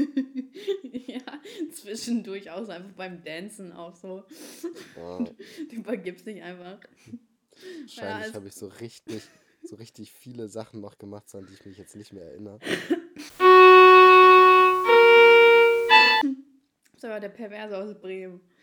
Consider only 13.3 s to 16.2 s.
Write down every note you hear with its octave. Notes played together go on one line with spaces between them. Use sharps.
F#4
A#4
A5 B5